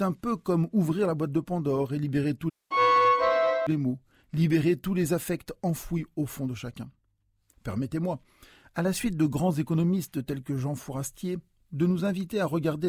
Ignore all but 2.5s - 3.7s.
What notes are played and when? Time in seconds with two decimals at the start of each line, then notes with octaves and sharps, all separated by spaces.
2.72 B4 C#6
3.19 C5 E5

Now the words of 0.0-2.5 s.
un peu comme ouvrir la boîte de Pandore et libérer tous